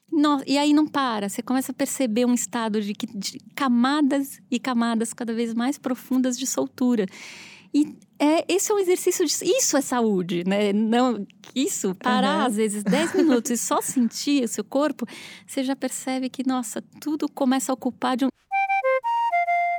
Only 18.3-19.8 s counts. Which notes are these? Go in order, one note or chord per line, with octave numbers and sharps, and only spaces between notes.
G5
G5
C5
A#5
F5
F5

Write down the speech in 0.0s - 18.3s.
e aí não para, você começa a perceber um estado de, de camadas e camadas cada vez mais profundas de soltura. E é, esse é um exercício de. Isso é saúde, né? Não, isso, parar uhum. às vezes 10 minutos e só sentir o seu corpo, você já percebe que, nossa, tudo começa a ocupar de um.